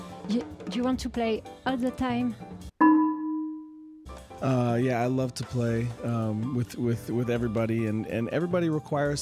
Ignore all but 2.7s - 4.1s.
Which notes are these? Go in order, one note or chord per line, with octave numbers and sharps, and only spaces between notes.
D#4 B5